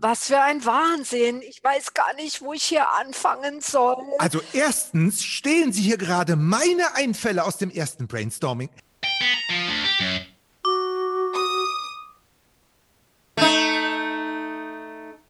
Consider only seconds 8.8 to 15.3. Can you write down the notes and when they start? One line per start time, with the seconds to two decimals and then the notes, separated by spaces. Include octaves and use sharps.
9.04 G5
9.22 B3
9.34 A#5
9.50 F3
9.68 D2
9.84 G4
10.01 F#2
10.65 F#4 D6
11.32 D#6
13.37 A3 D#4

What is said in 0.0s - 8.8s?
Was für ein Wahnsinn. Ich weiß gar nicht, wo ich hier anfangen soll. Also erstens stehlen Sie hier gerade meine Einfälle aus dem ersten Brainstorming.